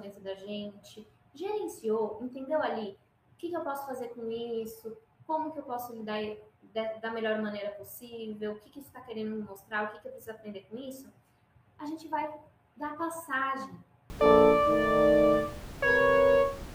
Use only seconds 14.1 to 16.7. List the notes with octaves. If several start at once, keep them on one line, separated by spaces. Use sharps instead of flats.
A#1 A4 D5
D#3 A3 D#4
C3 A#4 B4 C#5